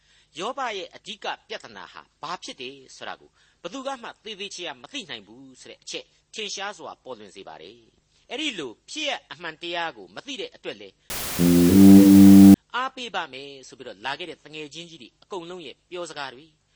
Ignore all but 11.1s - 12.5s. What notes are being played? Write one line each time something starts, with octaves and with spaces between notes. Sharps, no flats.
F2
G2
G2